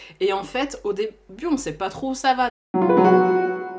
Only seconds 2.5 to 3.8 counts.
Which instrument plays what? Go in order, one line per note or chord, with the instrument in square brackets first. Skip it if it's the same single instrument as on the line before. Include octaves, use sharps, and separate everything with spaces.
[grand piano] F#3
F4
B4
F#3
F#4